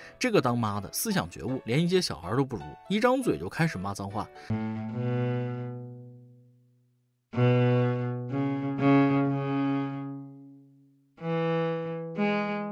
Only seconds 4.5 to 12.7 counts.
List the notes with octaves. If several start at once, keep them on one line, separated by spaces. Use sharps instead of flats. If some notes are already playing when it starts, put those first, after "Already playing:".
Already playing: A2
B2
B2
C#3
C#3
C#3
E3
G#3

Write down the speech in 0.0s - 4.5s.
这个当妈的思想觉悟连一些小孩都不如，一张嘴就开始骂脏话，